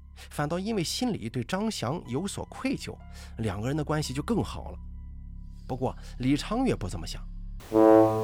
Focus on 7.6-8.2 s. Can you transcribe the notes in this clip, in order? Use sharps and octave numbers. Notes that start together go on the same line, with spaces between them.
A2